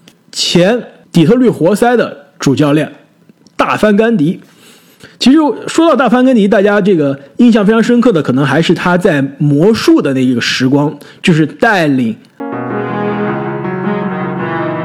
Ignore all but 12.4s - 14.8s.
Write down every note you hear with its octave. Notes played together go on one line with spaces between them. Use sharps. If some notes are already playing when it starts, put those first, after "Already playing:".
Already playing: A#3 C#4
B2
B2 G#3
E2
E2
C#2
C#2
F#3
F#3 G#3
F#3
D#3
C#2
A#2 E3
D#4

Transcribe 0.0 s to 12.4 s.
前。底特律活塞的主教练大范甘迪，其实说到大范甘迪，大家这个印象非常深刻的，可能还是他在魔术的那一个时光，就是带领